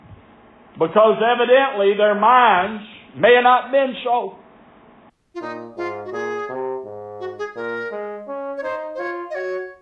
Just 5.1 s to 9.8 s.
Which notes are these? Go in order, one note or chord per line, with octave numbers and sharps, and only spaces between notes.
F4
A#2 D#4
G#2 F4
F#4
A#2 G#4
C3
G#2
F#4
G#4
A#2 A#4
G#3
C#4
C#5
D#4 C5
C5
F4 C#5
D#5
F#4 C#5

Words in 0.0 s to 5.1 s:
Because evidently their minds may have not been so.